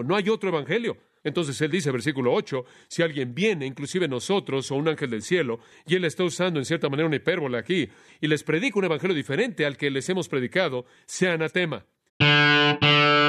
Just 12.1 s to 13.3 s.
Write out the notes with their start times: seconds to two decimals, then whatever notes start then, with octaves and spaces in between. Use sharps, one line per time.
12.21 D3
12.83 D3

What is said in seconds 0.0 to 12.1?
No hay otro Evangelio. Entonces él dice, versículo 8, si alguien viene, inclusive nosotros o un ángel del cielo, y él está usando en cierta manera una hipérbole aquí, y les predica un Evangelio diferente al que les hemos predicado, sea anatema.